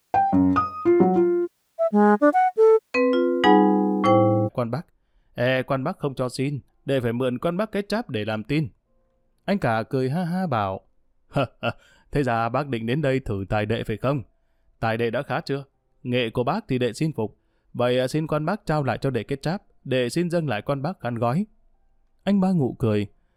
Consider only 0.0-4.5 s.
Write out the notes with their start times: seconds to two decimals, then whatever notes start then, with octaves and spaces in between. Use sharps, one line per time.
0.14 G5
0.33 F#2
0.56 D#6
0.85 F4
1.00 F#3
1.16 F4
1.79 E5
1.92 G#3
2.21 D4
2.34 F#5
2.57 A4
2.94 C4 B4
3.13 F4
3.44 G3 D#4 G#4 F#5 G#5 B5
4.04 A2 E4 C5 G5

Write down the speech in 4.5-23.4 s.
quan bác. E, quan bác không cho xin, đệ phải mượn quan bác cái cháp để làm tin. Anh cả cười ha ha bảo, thế ra bác định đến đây thử tài đệ phải không? Tài đệ đã khá chưa? Nghệ của bác thì đệ xin phục. Vậy à, xin quan bác trao lại cho đệ kết cháp, đệ xin dâng lại quan bác khăn gói. Anh ba ngụ cười,